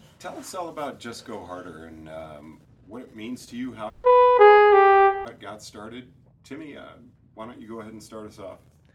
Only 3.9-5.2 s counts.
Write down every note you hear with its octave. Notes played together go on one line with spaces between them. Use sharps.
B4
G#4
G4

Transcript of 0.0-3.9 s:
tell us all about Just Go Harder and um, what it means to you, how